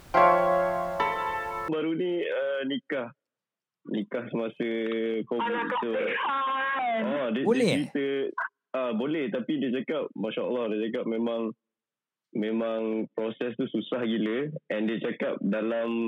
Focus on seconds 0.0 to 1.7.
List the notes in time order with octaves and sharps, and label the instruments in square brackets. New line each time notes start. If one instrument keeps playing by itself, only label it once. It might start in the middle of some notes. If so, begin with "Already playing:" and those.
[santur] F3 C#5 [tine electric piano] E5 F5 G5
[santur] A4 [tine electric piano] B5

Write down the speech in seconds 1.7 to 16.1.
baru ni uh, nikah. Nikah semasa COVID. Alah So, kasihan. Oh, dia, Boleh, dia eh? cerita, ah boleh tapi dia cakap Masya Allah dia cakap memang memang proses tu susah gila and dia cakap dalam